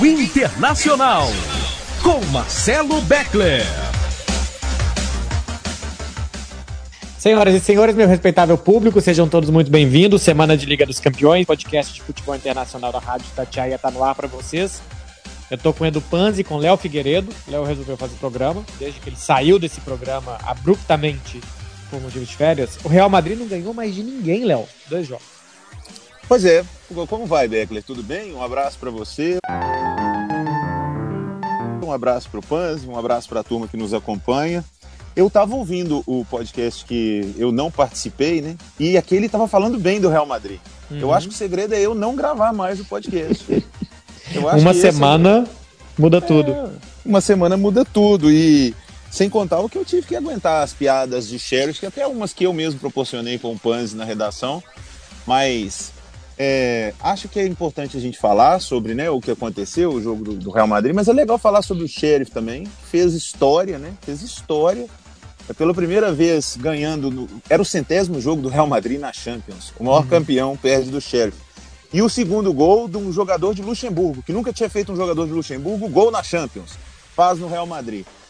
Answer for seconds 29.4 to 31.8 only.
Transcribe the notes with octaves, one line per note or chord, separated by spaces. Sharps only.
F#5
F2 G5
A5
C3
A5
F2 G#5
G#2 A5
G#2 G#5
D#3 G#5
D3 A5
F2
D3
A2
G3
G3
G3 A5
A#2